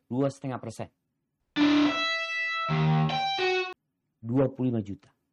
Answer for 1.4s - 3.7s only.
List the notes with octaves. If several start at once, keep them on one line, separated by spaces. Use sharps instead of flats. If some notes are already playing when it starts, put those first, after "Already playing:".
D4 E4
E5
D#2
G5
F#4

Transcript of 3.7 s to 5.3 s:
25 juta.